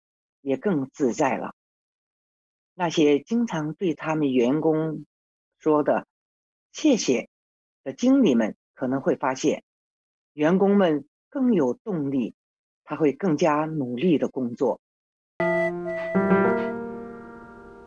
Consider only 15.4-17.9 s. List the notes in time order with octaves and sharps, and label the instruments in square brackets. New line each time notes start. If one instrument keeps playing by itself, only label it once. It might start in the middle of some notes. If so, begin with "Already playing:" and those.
Already playing: [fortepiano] F3 [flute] E5
[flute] E5
[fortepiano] G3
G3
A#3